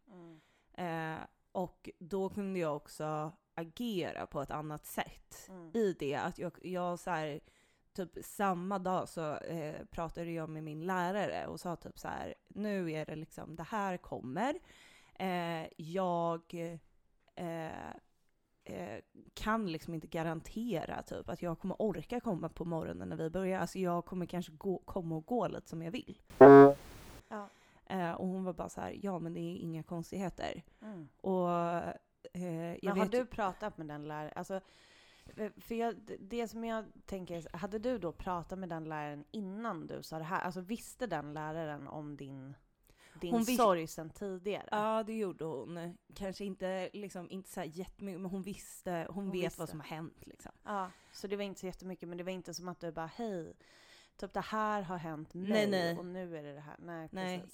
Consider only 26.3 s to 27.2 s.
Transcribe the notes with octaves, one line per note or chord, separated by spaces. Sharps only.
C3
C#3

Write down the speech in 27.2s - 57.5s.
Ja. Eh, och hon var bara så här, ja men det är inga konstigheter. Mm. Och eh, jag Men har vet du pratat med den läraren? Alltså, för jag, det som jag tänker, hade du då pratat med den läraren innan du sa det här? Alltså visste den läraren om din, din Hon vis- sorg sedan tidigare? Ja, det gjorde hon. Kanske inte, liksom, inte så här jättemycket, men hon visste, hon, Hon vet visste. vad som har hänt. Liksom. Ja, så det var inte så jättemycket, men det var inte som att du bara hej, typ det här har hänt mig Nej, nej. och nu är det det här. Nej, Nej, precis.